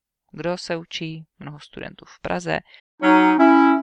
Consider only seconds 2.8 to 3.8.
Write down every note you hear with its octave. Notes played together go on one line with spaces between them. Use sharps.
F#3 C#4 D#4
C#4 E4